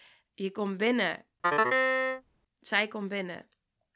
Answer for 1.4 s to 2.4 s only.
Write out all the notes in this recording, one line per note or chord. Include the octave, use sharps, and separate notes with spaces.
F3
D3
A3
B2
C4